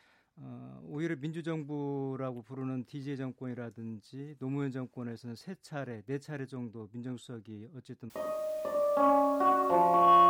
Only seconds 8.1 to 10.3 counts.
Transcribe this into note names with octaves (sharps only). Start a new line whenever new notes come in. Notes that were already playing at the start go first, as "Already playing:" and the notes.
D#5
D5
C#4
F#4
F3
C#6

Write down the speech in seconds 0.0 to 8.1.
어, 오히려 민주정부라고 부르는 DJ 정권이라든지 노무현 정권에서는 세 차례, 네 차례 정도 민정수석이 어쨌든